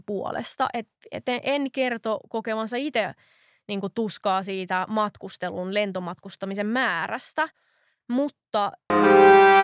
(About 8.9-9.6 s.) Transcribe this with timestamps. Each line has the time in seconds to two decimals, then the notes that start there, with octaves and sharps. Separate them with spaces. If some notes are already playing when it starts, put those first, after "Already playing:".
Already playing: G#2 F3 G#3
9.03 G3 G4